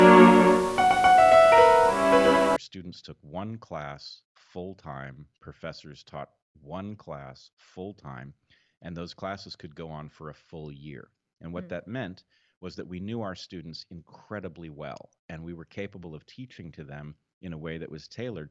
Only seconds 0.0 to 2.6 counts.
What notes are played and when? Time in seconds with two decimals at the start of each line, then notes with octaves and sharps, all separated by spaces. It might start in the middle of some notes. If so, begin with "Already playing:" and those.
Already playing: F#3 A#3 D4 A#4 C#5 D5
0.78 F#5
0.91 F#5
1.04 F#5
1.18 E5
1.32 E5
1.52 A#4
1.58 B4
1.86 G3 C#4 E4
2.12 B4
2.25 B4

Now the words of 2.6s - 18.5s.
students took one class full time, professors taught one class full time, and those classes could go on for a full year. And what mm. that meant was that we knew our students incredibly well and we were capable of teaching to them in a way that was tailored